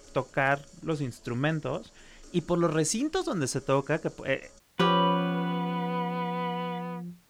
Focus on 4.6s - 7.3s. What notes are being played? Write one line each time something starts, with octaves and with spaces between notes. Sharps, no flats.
F3 B3 C#4 G4 B4